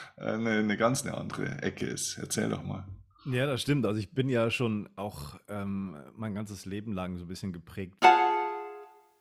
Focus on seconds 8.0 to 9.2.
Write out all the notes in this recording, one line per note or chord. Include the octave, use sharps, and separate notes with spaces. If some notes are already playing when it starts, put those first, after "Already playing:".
F4 G#4 F#5 A5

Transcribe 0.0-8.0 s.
äh, eine, eine ganz eine andere Ecke ist. Erzähl doch mal. Ja, das stimmt. Also ich bin ja schon auch ähm, mein ganzes Leben lang so ein bisschen geprägt